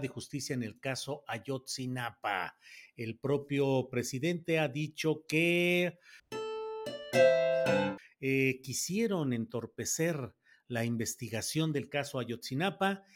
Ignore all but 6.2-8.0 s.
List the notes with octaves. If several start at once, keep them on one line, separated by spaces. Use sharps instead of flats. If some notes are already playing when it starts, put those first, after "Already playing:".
A4
D5
E3 C5 E5 F5
G2 C#3 B4 C5 F#5 A5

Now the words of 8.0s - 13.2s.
eh, quisieron entorpecer la investigación del caso Ayotzinapa